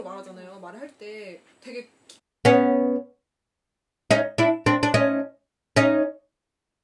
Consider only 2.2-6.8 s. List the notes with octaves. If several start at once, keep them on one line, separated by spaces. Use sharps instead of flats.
B3 C#4
C#4 D#4
D4 E4
C4 D4
D4
C#4 D#4
C#4 D#4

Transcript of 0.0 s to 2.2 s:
말하잖아요 말을 할때 되게 기-